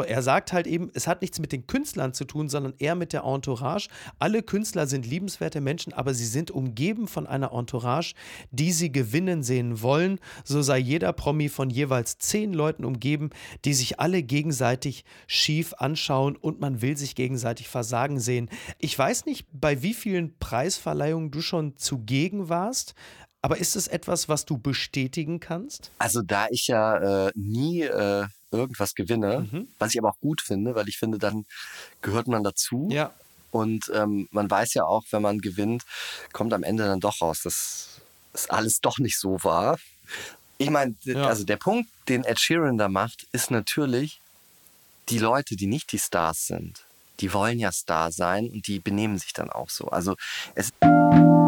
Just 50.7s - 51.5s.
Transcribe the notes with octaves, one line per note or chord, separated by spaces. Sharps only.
E3 B3 D4 F5
E3 B3 D4